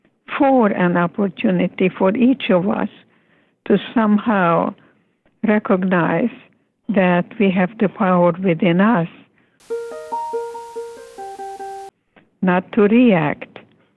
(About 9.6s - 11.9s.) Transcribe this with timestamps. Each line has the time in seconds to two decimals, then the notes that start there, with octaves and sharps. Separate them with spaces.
9.70 A#4
9.91 D#5
10.12 A#5
10.33 A#4
10.54 A#5
10.76 A#4
10.97 C5
11.18 G4
11.39 G4
11.59 G4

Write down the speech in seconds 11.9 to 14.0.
not to react,